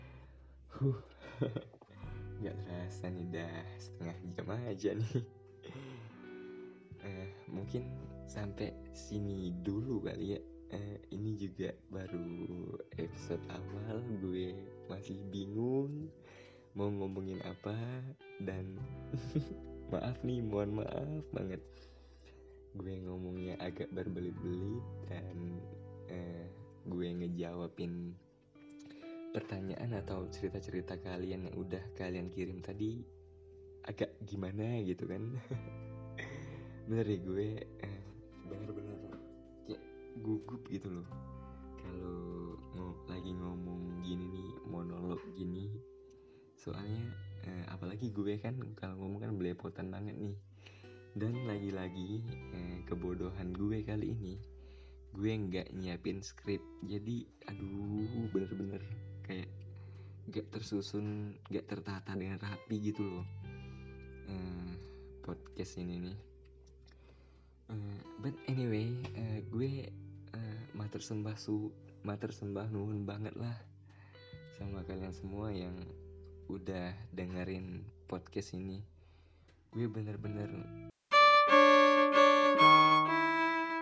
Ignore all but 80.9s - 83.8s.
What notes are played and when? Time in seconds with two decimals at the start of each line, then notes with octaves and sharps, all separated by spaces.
81.12 D5
81.48 D4 C#5
82.13 D4 C#5
82.57 D#3 C#6
83.07 E4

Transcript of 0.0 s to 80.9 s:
Huh. Nggak terasa nih dah setengah jam aja nih. Eh, mungkin sampai sini dulu kali ya eh, ini juga baru episode awal gue masih bingung mau ngomongin apa dan maaf nih mohon maaf banget. Gue ngomongnya agak berbelit-belit dan eh, gue ngejawabin pertanyaan atau cerita-cerita kalian yang udah kalian kirim tadi agak gimana gitu kan. Bener deh gue? Eh, bener-bener gugup gitu loh. Kalau ng lagi ngomong gini nih monolog gini soalnya eh, apalagi gue kan kalau ngomong kan belepotan banget nih. Dan lagi-lagi eh, kebodohan gue kali ini gue nggak nyiapin skrip. Jadi aduh bener-bener kayak nggak tersusun nggak tertata dengan rapi gitu loh eh, podcast ini nih uh, but anyway uh, gue uh, mater sembah su mater sembah nuhun banget lah sama kalian semua yang udah dengerin podcast ini. Gue bener-bener